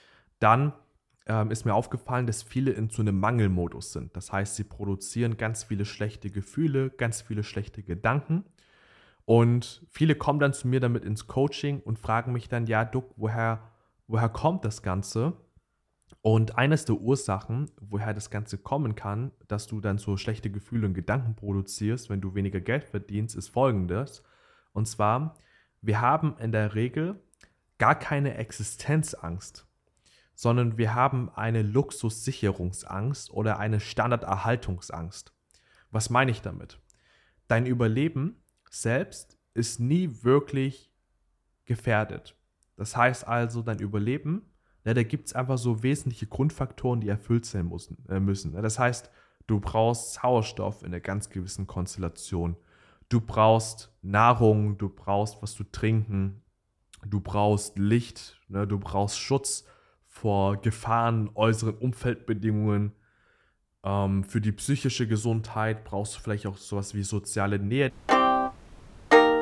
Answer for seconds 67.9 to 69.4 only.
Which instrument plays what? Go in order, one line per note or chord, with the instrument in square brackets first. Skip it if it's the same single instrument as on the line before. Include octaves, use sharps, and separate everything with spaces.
[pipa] G3 C4 E4 G4
A#3 D#4 G4 A#4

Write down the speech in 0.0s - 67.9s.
dann ähm, ist mir aufgefallen, dass viele in so einem Mangelmodus sind. Das heißt, sie produzieren ganz viele schlechte Gefühle, ganz viele schlechte Gedanken und viele kommen dann zu mir damit ins Coaching und fragen mich dann, ja, Duck, woher, woher kommt das Ganze? Und eines der Ursachen, woher das Ganze kommen kann, dass du dann so schlechte Gefühle und Gedanken produzierst, wenn du weniger Geld verdienst, ist folgendes. Und zwar, wir haben in der Regel gar keine Existenzangst, sondern wir haben eine Luxussicherungsangst oder eine Standarderhaltungsangst. Was meine ich damit? Dein Überleben selbst ist nie wirklich gefährdet. Das heißt also, dein Überleben, ja, da gibt es einfach so wesentliche Grundfaktoren, die erfüllt sein müssen. Äh, müssen. Das heißt, du brauchst Sauerstoff in einer ganz gewissen Konstellation. Du brauchst Nahrung, du brauchst was zu trinken, du brauchst Licht, ne, du brauchst Schutz vor Gefahren, äußeren Umfeldbedingungen, ähm, für die psychische Gesundheit brauchst du vielleicht auch sowas wie soziale Nähe.